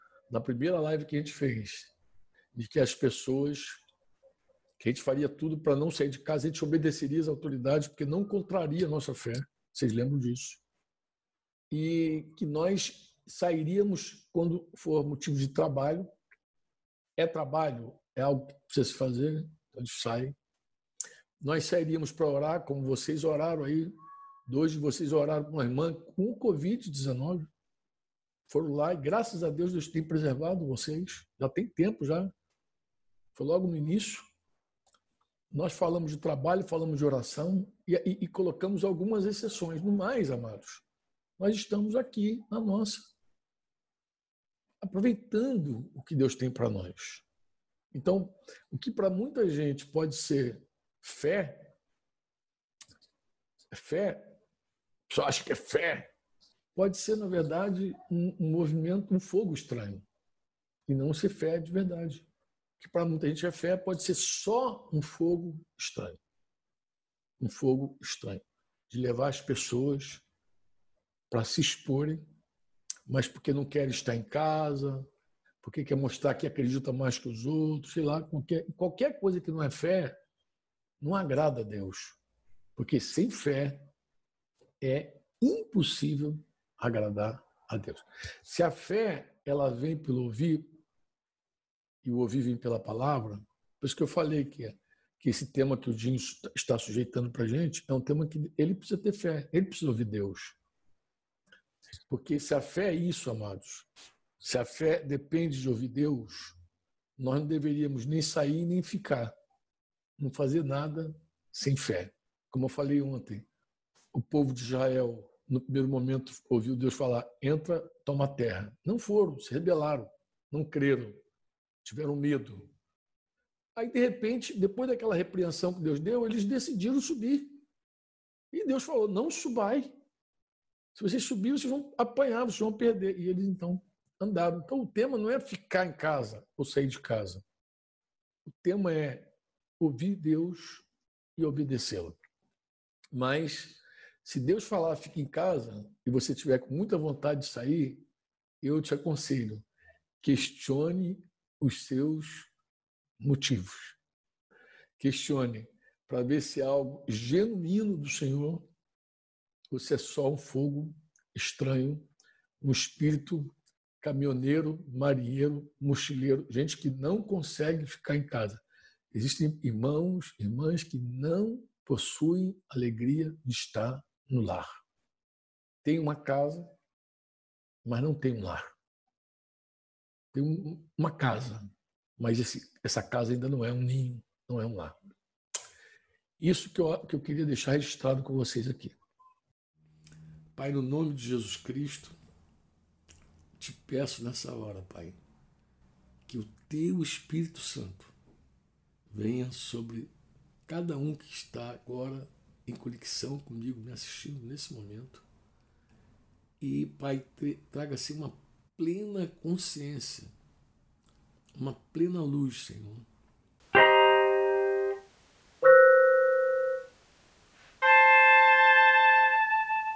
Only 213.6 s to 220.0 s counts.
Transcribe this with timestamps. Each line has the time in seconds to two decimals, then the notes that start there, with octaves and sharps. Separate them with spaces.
213.75 G4 C5 D#5 A#5
215.62 B4 C5 C#6 E6 F#6 A#6
217.83 C5 A5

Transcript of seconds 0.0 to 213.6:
na primeira live que a gente fez, de que as pessoas, que a gente faria tudo para não sair de casa, a gente obedeceria às autoridades, porque não contraria a nossa fé. Vocês lembram disso? E que nós sairíamos quando for motivo de trabalho. É trabalho, é algo que precisa se fazer, então a gente sai. Nós sairíamos para orar, como vocês oraram aí Dois de vocês oraram com uma irmã com o Covid-19. Foram lá e, graças a Deus, Deus tem preservado vocês. Já tem tempo já. Foi logo no início. Nós falamos de trabalho, falamos de oração e, e, e colocamos algumas exceções. No mais, amados, nós estamos aqui na nossa, aproveitando o que Deus tem para nós. Então, o que para muita gente pode ser fé, fé só acha que é fé. Pode ser, na verdade, um, um movimento, um fogo estranho. E não ser fé de verdade. Que para muita gente é fé, pode ser só um fogo estranho. Um fogo estranho. De levar as pessoas para se exporem, mas porque não quer estar em casa, porque quer mostrar que acredita mais que os outros, sei lá, qualquer, qualquer coisa que não é fé, não agrada a Deus. Porque sem fé é impossível agradar a Deus. Se a fé ela vem pelo ouvir e o ouvir vem pela palavra, por isso que eu falei que, que esse tema que o Dinho está sujeitando para a gente é um tema que ele precisa ter fé, ele precisa ouvir Deus. Porque se a fé é isso, amados, se a fé depende de ouvir Deus, nós não deveríamos nem sair nem ficar, não fazer nada sem fé. Como eu falei ontem, o povo de Israel, no primeiro momento, ouviu Deus falar: entra, toma terra. Não foram, se rebelaram, não creram, tiveram medo. Aí, de repente, depois daquela repreensão que Deus deu, eles decidiram subir. E Deus falou: não subai. Se vocês subirem, vocês vão apanhar, vocês vão perder. E eles então andaram. Então, o tema não é ficar em casa ou sair de casa. O tema é ouvir Deus e obedecê-lo. Mas se Deus falar, fique em casa, e você tiver com muita vontade de sair, eu te aconselho, questione os seus motivos. Questione para ver se é algo genuíno do Senhor ou se é só um fogo estranho, um espírito caminhoneiro, marinheiro, mochileiro, gente que não consegue ficar em casa. Existem irmãos, irmãs que não possuem alegria de estar no lar. Tem uma casa, mas não tem um lar. Tem uma casa, mas esse, essa casa ainda não é um ninho, não é um lar. Isso que eu, que eu queria deixar registrado com vocês aqui. Pai, no nome de Jesus Cristo, te peço nessa hora, Pai, que o teu Espírito Santo venha sobre cada um que está agora em conexão comigo, me assistindo nesse momento. E, Pai, traga-se uma plena consciência, uma plena luz, Senhor,